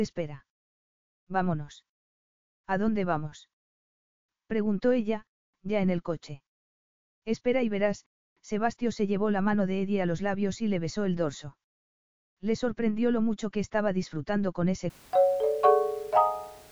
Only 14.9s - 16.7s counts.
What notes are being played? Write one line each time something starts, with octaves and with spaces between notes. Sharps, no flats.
C#5 F#5
A4 D5
G#4 A4 D5 F#5 C#6
D#5 F5 F#5 G#5 A#5 D#6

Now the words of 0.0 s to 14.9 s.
espera. Vámonos. ¿A dónde vamos? Preguntó ella, ya en el coche. Espera y verás, Sebastio se llevó la mano de Eddie a los labios y le besó el dorso. Le sorprendió lo mucho que estaba disfrutando con ese